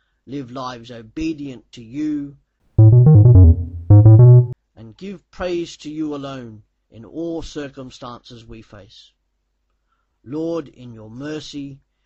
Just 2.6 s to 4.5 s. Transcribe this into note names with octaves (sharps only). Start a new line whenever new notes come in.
A2
B2
D#3
G#2
B2
F#2
E2
G#2
A2
B2